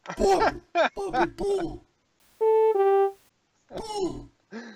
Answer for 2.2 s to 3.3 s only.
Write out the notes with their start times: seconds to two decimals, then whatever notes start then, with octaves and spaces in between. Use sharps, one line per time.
2.41 A4
2.75 G4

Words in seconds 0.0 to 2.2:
Pobre, pobre burro.